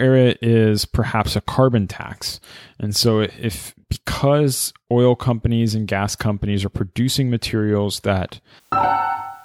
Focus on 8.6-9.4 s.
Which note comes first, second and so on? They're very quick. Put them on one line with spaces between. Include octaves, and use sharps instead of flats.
E6 G5 A#5 A5 F#5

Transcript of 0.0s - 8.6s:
area is perhaps a carbon tax. And so, if because oil companies and gas companies are producing materials that,